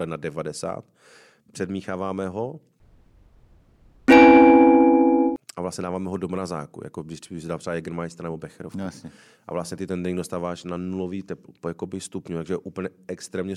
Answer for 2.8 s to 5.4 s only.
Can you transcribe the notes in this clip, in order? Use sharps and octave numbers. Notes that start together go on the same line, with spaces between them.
C4 C#4 E4 B4 G#5 D7